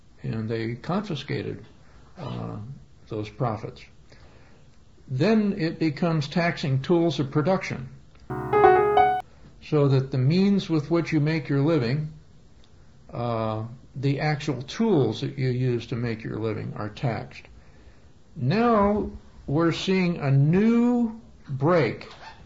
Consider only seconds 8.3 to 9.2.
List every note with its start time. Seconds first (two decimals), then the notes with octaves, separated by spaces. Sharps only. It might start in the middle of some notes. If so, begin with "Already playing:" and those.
Already playing: C#2 B2 G#3 D#4 F#4
8.53 G#4
8.64 F#4
8.75 G#4
8.97 F#5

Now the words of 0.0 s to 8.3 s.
and they confiscated uh, those profits. Then it becomes taxing tools of production,